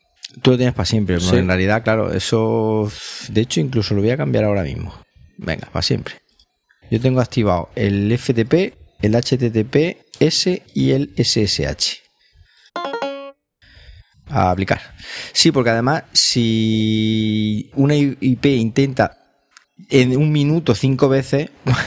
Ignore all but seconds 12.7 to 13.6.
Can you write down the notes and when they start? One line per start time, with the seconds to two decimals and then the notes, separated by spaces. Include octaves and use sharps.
12.76 F4
12.85 C#4
12.93 A#4
13.02 C#4